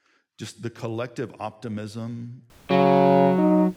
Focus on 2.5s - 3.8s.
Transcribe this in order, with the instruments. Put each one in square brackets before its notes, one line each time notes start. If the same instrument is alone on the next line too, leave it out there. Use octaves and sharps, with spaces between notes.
[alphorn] C#3 [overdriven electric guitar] F#3
[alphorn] D#4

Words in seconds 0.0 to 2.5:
Just the collective optimism